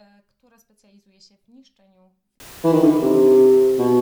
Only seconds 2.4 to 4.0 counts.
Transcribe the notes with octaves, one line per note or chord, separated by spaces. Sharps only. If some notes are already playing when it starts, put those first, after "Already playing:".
E3
D#3
D3
C3
B2